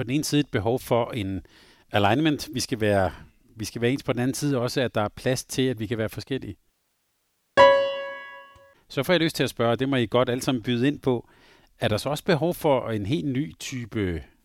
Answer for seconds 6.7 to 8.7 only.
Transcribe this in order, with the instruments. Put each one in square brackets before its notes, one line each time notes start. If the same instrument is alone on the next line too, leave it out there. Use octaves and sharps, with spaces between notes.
[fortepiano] C#5 B5